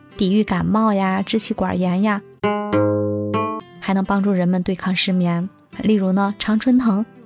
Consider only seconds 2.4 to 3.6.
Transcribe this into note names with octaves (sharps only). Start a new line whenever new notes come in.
G#3
G#2
A3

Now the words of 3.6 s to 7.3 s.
还能帮助人们对抗失眠。例如呢，常春藤